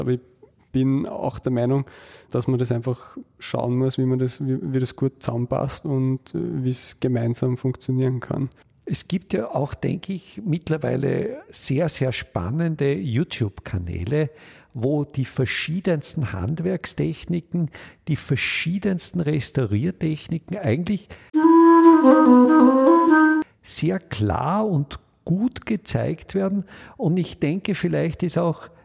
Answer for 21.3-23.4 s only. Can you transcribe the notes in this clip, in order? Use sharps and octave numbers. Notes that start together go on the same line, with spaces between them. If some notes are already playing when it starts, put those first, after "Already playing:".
D#4
E4
E4
D#4
C4
D#4
B3
D#4
B3
C4
E4
D#4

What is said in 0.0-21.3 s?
Aber ich bin auch der Meinung, dass man das einfach schauen muss, wie man das, wie, wie das gut zusammenpasst und äh, wie es gemeinsam funktionieren kann. Es gibt ja auch, denke ich, mittlerweile sehr, sehr spannende YouTube-Kanäle, wo die verschiedensten Handwerkstechniken, die verschiedensten Restauriertechniken eigentlich